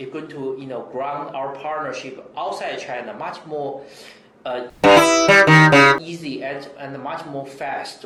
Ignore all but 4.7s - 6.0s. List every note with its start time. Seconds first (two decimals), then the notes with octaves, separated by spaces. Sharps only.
4.84 G2
4.97 E4
5.28 G3
5.47 D#3
5.72 C#3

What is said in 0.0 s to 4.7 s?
it's going to you know ground our partnership outside China much more uh,